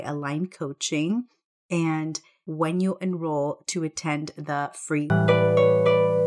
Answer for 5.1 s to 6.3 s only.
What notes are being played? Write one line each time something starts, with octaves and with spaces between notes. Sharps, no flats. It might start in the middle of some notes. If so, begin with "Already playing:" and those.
Already playing: A2 E3 G3 F#5
B4 D5
C#5
B4 D5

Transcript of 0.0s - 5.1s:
Align Coaching and when you enroll to attend the free